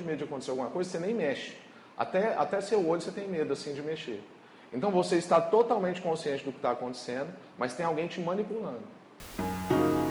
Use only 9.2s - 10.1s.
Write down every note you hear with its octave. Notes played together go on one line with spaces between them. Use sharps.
F#2
C#3 F3 A#3 D#4 F#4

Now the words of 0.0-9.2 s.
de medo de acontecer alguma coisa, você nem mexe. Até, até seu olho você tem medo assim de mexer. Então você está totalmente consciente do que está acontecendo, mas tem alguém te manipulando.